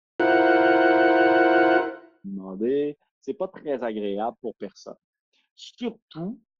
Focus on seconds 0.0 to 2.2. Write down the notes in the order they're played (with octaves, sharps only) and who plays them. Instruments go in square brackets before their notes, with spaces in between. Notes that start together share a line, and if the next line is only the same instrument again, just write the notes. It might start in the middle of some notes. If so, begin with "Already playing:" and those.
[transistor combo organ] E4 F4 A#4 C5 F#5